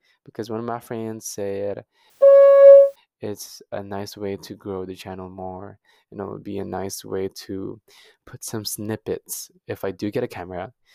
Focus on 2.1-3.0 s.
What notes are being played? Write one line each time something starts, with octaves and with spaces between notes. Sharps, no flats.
C#5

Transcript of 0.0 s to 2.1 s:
because one of my friends said